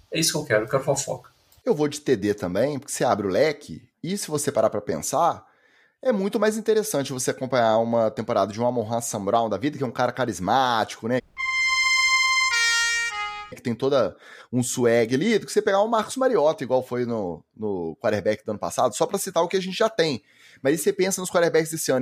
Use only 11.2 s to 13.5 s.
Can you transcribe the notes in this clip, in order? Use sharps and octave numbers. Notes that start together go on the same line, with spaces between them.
C6
A#4
G#4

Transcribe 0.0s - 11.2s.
É isso que eu quero, eu quero fofoca. Eu vou de TD também, porque você abre o leque, e se você parar para pensar, é muito mais interessante você acompanhar uma temporada de um Amon Sam Brown da vida, que é um cara carismático, né?